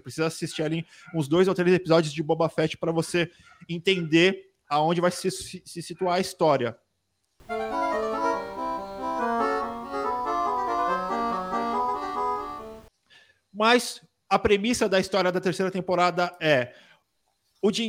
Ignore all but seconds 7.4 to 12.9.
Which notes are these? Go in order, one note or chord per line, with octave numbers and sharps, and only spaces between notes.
A3 F5
G5
C#4 E4 F#5
F5
A3 D#5
D5
C#4 E4 A4
A#4
G3
C4 E4
G3
C4 E4
A#3 B4
C#4 F#4 A4
A#3
C#4 F#4
G#4
B3 A4
D4 F4 A4
B3 G#4
G4
D4 F4 A#4
B4
F#3 C5
A#3 D4 G4
F#3 F#4
A#3 D4 G4
B3 G#4
G#4
D4 F#4
G4
B3 G#4
D4 F#4
A3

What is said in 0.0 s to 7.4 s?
precisa assistir ali uns dois ou três episódios de Boba Fett para você entender aonde vai se, se, situar a história.